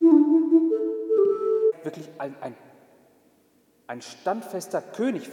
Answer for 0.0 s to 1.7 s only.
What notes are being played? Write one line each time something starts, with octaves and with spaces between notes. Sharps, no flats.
E4
D4
E4
E4
A4
A4
G4
A4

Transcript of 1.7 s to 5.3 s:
wirklich ein, ein, ein standfester König